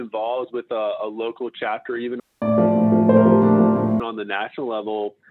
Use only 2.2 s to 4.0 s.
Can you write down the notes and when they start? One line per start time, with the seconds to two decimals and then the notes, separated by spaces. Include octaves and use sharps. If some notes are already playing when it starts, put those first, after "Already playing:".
2.42 A2 D5
2.58 F3
2.76 A2
2.92 F3
3.08 A2 C5
3.16 A#4
3.26 F3 G4
3.42 A2 D4
3.58 F3
3.76 A2